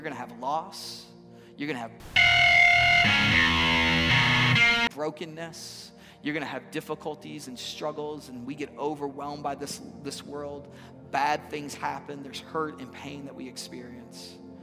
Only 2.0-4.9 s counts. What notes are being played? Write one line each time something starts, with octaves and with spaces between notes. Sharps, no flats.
F5 F#5
G#2 C#4
E2
B2 D#3
A#3